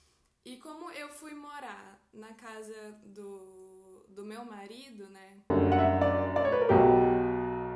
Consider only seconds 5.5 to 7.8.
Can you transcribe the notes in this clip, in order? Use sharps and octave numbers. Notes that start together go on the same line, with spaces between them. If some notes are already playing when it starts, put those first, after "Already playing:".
Already playing: F#1 F#2 D3 G3
F#5
E5
D5
D5
C#5
B4
A#4
B1 B2 F#3 G4